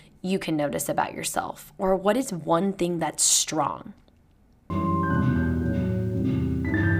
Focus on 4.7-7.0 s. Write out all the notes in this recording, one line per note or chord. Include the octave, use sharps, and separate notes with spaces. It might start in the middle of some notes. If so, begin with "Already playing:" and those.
Already playing: F#2 E3 G3 C6
G6
E2 B2 G3 F#6
G6
A2 F#3 A3
E2 C3 G3
G2 E3 G3 B6
A6
G6